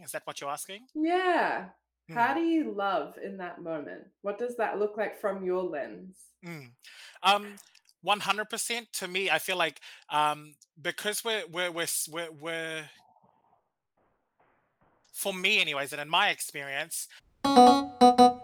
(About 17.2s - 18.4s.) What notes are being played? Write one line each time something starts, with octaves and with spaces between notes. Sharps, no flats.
C#4
B3
C#4
B3
B3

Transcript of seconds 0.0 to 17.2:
is that what you're asking Yeah. How Hmm. do you love in that moment? What does that look like from your lens? Mm. Um, one hundred percent. To me, I feel like um, because we're we're we're we're, we're for me, anyways, and in my experience,